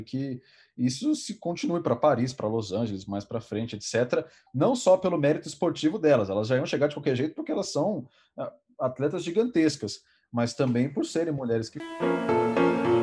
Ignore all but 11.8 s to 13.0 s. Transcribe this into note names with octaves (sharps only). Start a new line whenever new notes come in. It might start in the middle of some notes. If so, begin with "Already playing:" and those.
Already playing: E4
F3 A#3 C#4
A#2 A4
F3 A#3 C#4
A#2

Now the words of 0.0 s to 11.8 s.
que isso se continue para Paris, para Los Angeles, mais para frente, etc. Não só pelo mérito esportivo delas, elas já iam chegar de qualquer jeito porque elas são ah, atletas gigantescas, mas também por serem mulheres que